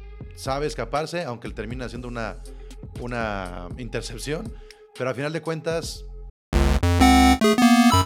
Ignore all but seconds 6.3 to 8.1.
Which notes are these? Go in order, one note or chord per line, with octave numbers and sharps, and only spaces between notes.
G1 C#2
F2
C#2 C4 F#5
A3 G#4
A#3 B3
F#2 B5 E6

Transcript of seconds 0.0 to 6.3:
sabe escaparse, aunque él termina haciendo una, una intercepción, pero al final de cuentas,